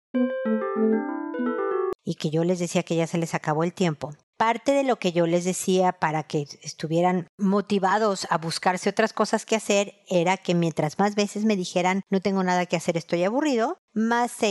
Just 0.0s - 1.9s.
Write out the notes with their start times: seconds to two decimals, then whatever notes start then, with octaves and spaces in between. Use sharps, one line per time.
0.14 B3 C5
0.30 C5
0.45 A3 A4
0.61 G4
0.76 A3 C4
0.93 D4
1.09 E4
1.34 B3 B4
1.46 A4
1.58 G4
1.71 F#4